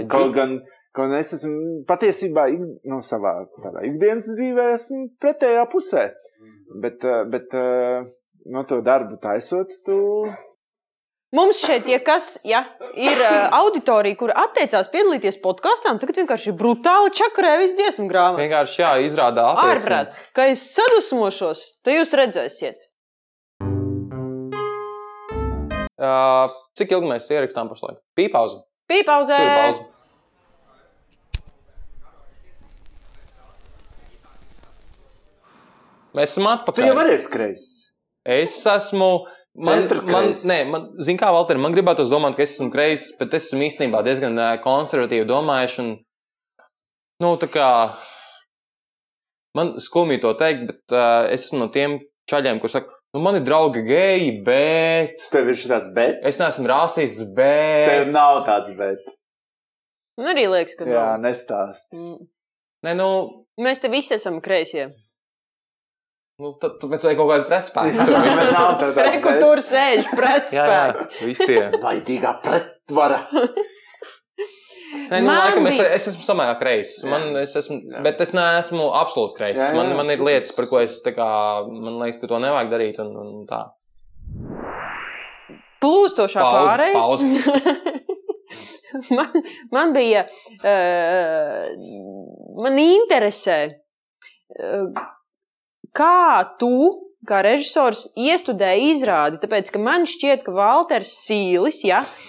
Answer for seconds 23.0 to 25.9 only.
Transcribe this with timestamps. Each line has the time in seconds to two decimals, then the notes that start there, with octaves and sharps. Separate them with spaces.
23.60 G2 B2
24.11 C3
24.52 G#4 C6
25.29 G1 C2 A4
25.52 D2
25.70 G#1 C5 D#5 G6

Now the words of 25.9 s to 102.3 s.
Uh, cik ilgi mēs ierakstām pašlaik? Pīpauze. Pīpauzē! Cik ir pauze? Mēs esam Tu atpakaļ. jau varēsi kreis. Es esmu. Man, man, nē, man, zin kā, Valter, man gribētu domāt, ka es esmu kreis, bet es esmu īstenībā diezgan konservatīvi domājuši. Un, nu, tā kā man skumji to teikt, bet uh, es esmu no tiem čaļiem, kuriem saka, nu, man ir draugi geji, bet Tev ir šis tāds, bet es neesmu rasists, tev bet. nav tāds, bet. Man arī liekas, ka Jā, nestāst. Mm. Nē, nu, Mēs te visi esam kreisie. Nu tad tu vajag kaut kādu pretspēku. Bet nav tā tā- Reku tur sēž pretspēks. visi tie. Baidīgā pretvara. Nē, nu, Man laikam, es, es esmu samērā kreiss. Man, es esmu, Jā. bet es neesmu absolūti kreiss. Jā, jā, Man, man ir lietas, par ko es tā kā, man liekas, ka to nevajag darīt. Un, un tā. Plūstošā Pauze, pārēja. pauze. man, man bija, uh, man interesē, uh, kā tu, kā režisors, iestudēji izrādi. Tāpēc, ka man šķiet, ka Walters Sīlis ja,